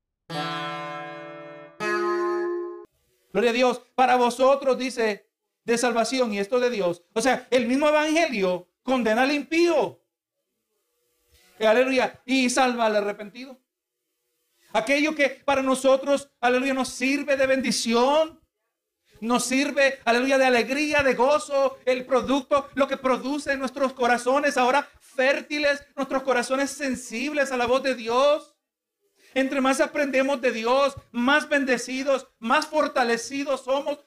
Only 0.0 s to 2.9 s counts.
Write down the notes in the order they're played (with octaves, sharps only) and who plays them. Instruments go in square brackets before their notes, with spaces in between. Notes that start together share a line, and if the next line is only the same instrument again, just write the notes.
[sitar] D3 E3
[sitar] G#3 [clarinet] F4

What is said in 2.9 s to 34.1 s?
Gloria a Dios. Para vosotros, dice, de salvación y esto de Dios. O sea, el mismo evangelio condena al impío. Aleluya. Y salva al arrepentido. Aquello que para nosotros, aleluya, nos sirve de bendición. Nos sirve, aleluya, de alegría, de gozo, el producto, lo que produce en nuestros corazones ahora fértiles, nuestros corazones sensibles a la voz de Dios. Entre más aprendemos de Dios, más bendecidos, más fortalecidos somos.